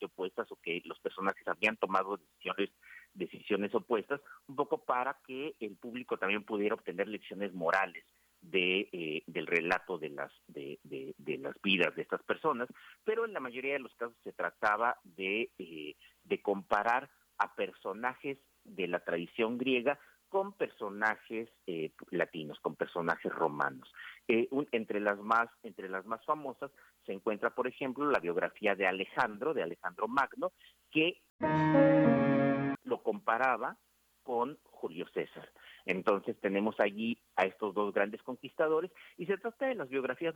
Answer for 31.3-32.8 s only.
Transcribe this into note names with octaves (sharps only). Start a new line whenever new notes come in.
D#3 D#4
C#4
C#3 A#3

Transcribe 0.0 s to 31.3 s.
opuestas o que los personajes habían tomado decisiones decisiones opuestas, un poco para que el público también pudiera obtener lecciones morales de eh, del relato de las de, de, de, las vidas de estas personas, pero en la mayoría de los casos se trataba de eh, de comparar a personajes de la tradición griega con personajes eh, latinos, con personajes romanos. Eh, entre las más entre las más famosas se encuentra, por ejemplo, la biografía de Alejandro, de Alejandro Magno, que